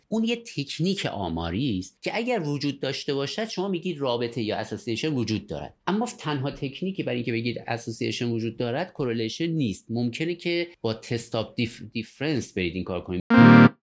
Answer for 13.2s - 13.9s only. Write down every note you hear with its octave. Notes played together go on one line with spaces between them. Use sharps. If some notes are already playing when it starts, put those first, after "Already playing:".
A#2 D#3 G3 A#3 C4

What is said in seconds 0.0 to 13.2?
اون یه تکنیک آماری است که اگر وجود داشته باشد شما میگید رابطه یا association وجود دارد. اما تنها تکنیکی برای اینکه بگید association وجود دارد correlation نیست. ممکنه که با test of difference برید این کار کنید.